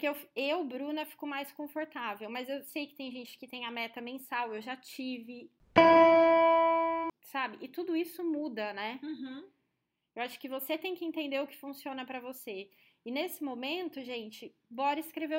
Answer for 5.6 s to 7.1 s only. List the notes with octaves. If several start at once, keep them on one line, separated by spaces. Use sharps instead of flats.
E4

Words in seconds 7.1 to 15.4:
sabe? E tudo isso muda, né? Uhum. Eu acho que você tem que entender o que funciona para você. E nesse momento, gente, bora escrever